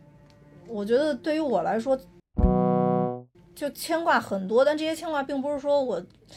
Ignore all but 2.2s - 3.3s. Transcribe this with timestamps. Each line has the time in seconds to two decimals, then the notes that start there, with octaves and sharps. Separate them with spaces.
2.38 B2 D#3 F#3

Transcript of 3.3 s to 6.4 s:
就牵挂很多，但这些牵挂并不是说我